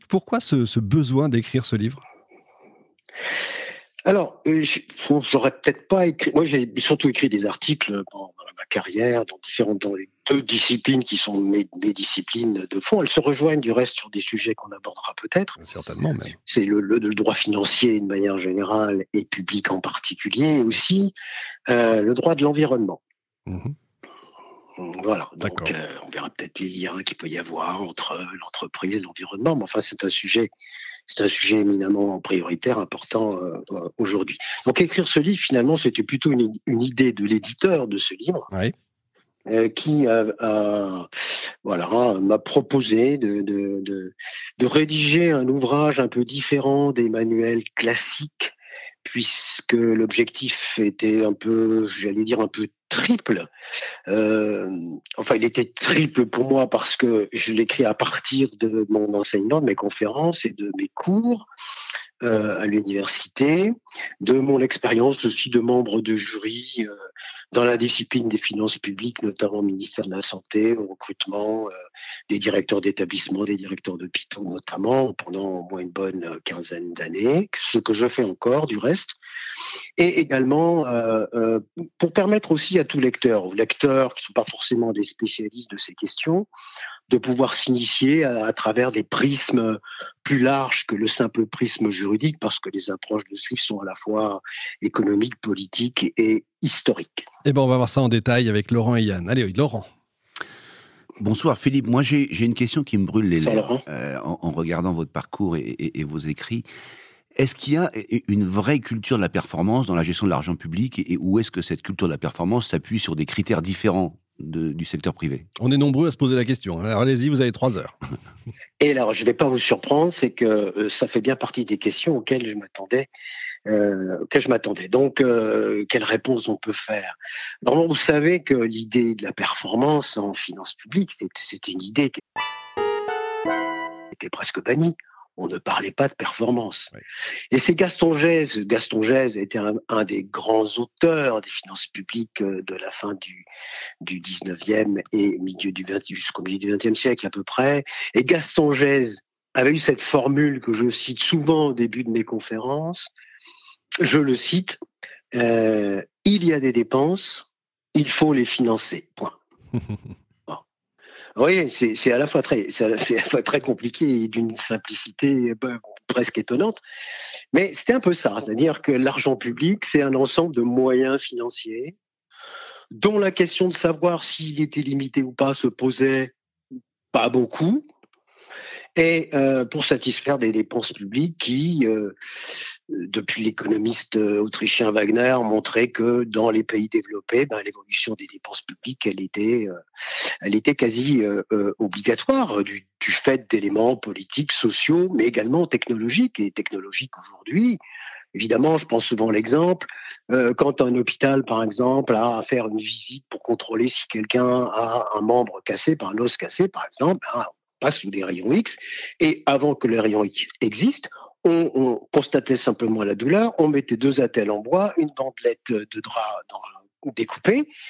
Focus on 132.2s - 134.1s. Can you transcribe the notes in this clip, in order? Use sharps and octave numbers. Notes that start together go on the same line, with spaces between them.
A5 B5 D6
G#4 A#4
A4 F#5
E4 C5 F#5 B5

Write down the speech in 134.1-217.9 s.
était presque bannie on ne parlait pas de performance. Et c'est Gaston Gèze. Gaston Gèze était un, des grands auteurs des finances publiques euh, de la fin du, du 19e et milieu du 20, jusqu'au milieu du 20e siècle à peu près. Et Gaston Gèze avait eu cette formule que je cite souvent au début de mes conférences. Je le cite, euh, il y a des dépenses, il faut les financer. Point. Oui, c'est à la fois très, c'est à la fois très compliqué et d'une simplicité bah, presque étonnante. Mais c'était un peu ça, c'est-à-dire que l'argent public, c'est un ensemble de moyens financiers dont la question de savoir s'il était limité ou pas se posait pas beaucoup, et euh, pour satisfaire des dépenses publiques qui, euh, depuis l'économiste autrichien Wagner, montraient que dans les pays développés, ben, l'évolution des dépenses publiques, elle était, euh, elle était quasi obligatoire du, du fait d'éléments politiques, sociaux, mais également technologiques. Et technologiques aujourd'hui, Évidemment, je pense souvent l'exemple, euh, quand un hôpital, par exemple, a à faire une visite pour contrôler si quelqu'un a un membre cassé, par un os cassé, par exemple, on passe sous des rayons X, et avant que les rayons X existent, on, on, constatait simplement la douleur, on mettait deux attelles en bois, une dentelette de drap découpée,